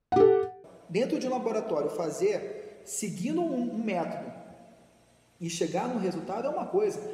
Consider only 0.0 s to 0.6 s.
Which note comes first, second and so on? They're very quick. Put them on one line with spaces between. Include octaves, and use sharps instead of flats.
F#5 G4 A4